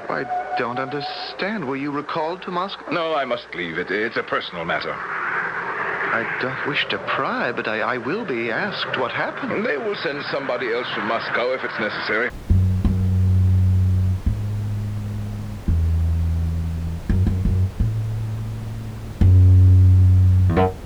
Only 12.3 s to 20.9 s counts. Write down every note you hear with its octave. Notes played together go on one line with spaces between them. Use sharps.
F#2
F#2
G#2
E2
F#2
F#2
F#2
A2
F#2
E2
F#2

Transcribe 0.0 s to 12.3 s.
I don't understand. Were you recalled to Moscow? No, I must leave. It, it's a personal matter. I don't wish to pry, but I, I will be asked what happened. They will send somebody else from Moscow if it's necessary.